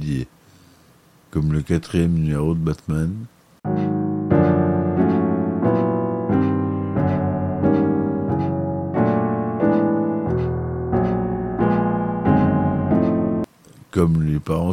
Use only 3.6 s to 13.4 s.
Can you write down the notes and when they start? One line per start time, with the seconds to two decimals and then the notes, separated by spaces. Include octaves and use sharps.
3.65 G#2 D#3 F#3
4.31 F#2 D3 F3 A#3 D4
4.96 G#2 F3 A3 C#4 F#4
5.62 A#2 F#3 B3 E4
6.29 G2 D#3 G3 C4
6.95 G1 F#2 D3
7.62 G#2 D#3 G3 A#3 C#4
8.28 F#2 C#3 E3
8.94 A#2 F#3 A3 D4 F#4
9.60 A2 E3 G#3 B3 D4
10.26 E1 E2 B2
10.92 A#1 A#2 F#3
11.59 A#2 F3 G#3 B3
12.25 G1 F#2 D#3 G#3 C4
12.91 A2 F3 A3 C4 D#4